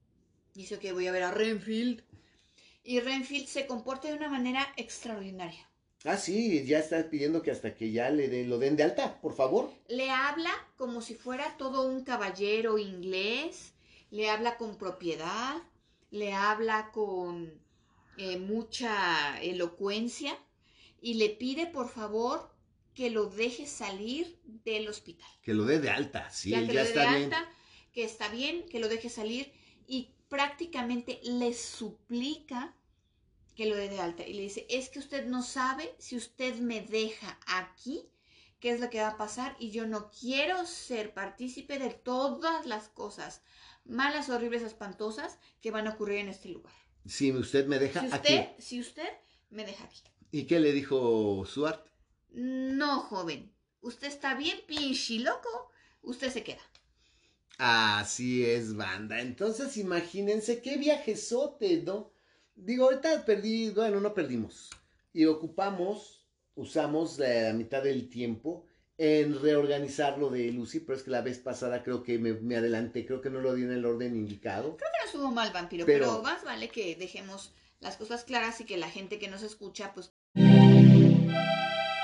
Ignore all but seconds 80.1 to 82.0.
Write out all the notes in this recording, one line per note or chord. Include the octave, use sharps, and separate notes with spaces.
C3 E3 G3 G5 A#5
E5 G5